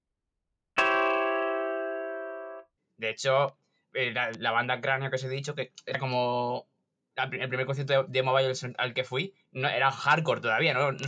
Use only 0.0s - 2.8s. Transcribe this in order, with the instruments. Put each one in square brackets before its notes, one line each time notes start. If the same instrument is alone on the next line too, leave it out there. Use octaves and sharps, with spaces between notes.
[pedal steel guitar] E4 G4 C5 C#5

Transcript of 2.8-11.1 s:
De hecho, eh, la, banda Cráneo que os he dicho que era como el primer concierto de, Emo Violence al que fui, no, era hardcore todavía, no, no,